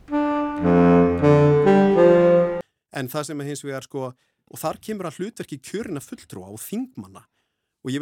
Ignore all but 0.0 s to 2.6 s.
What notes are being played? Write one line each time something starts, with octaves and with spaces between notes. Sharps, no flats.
D4
F2
D3
G3
F3